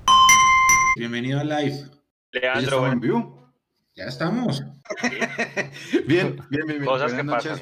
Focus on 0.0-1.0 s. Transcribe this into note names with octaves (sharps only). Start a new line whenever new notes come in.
C6
C7
C7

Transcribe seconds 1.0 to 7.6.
Bienvenido a live. Leandro, buen, ya estamos. bien, bien, bien. Cosas que pasan.